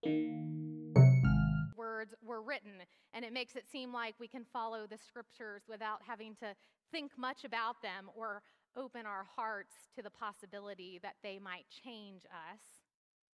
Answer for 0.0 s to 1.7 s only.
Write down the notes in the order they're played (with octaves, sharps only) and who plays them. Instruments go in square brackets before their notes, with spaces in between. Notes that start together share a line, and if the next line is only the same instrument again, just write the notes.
[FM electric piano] D#3 A#3
[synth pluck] C3 F#3 [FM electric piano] C#7
[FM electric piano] G#1 F6